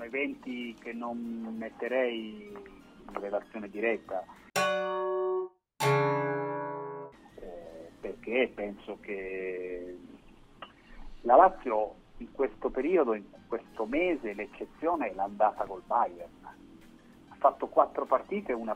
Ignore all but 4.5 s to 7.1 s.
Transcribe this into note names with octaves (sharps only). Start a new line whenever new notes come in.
F#3 D5 F#5
C#3 E3 D4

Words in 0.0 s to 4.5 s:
eventi che non metterei in relazione diretta,